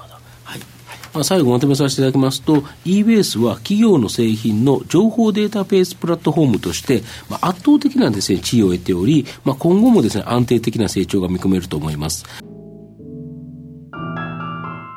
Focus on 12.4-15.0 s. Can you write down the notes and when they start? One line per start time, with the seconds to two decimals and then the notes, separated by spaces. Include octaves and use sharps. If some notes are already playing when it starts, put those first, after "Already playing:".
Already playing: A1 A2 E3 G#3
12.99 E2 D3 A3
13.93 B1 A2 E3 D6 F6
14.17 E6 G#6
14.40 D6 F6
14.64 C6 E6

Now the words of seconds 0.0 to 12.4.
まあ、最後まとめさせていただきますと、e ベースは企業の製品の情報データベースプラットフォームとして、まあ、圧倒的なですね、地位を得ており、まあ、今後もですね、安定的な成長が見込めると思います。